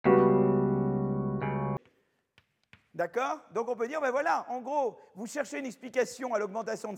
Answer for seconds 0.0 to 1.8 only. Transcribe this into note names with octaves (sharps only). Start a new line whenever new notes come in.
C#2 C#3 G3 B3 F#4
C#2 C#3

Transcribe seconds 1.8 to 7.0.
D'accord? Donc on peut dire, ben voilà, en gros, vous cherchez une explication à l'augmentation de